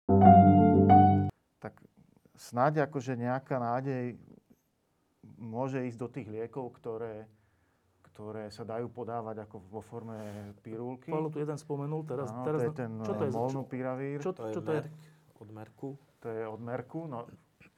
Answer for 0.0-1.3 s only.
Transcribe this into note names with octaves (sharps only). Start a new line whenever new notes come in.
G2
F#5
F#3 F5
D3
A3
G2
D3 F#5
D3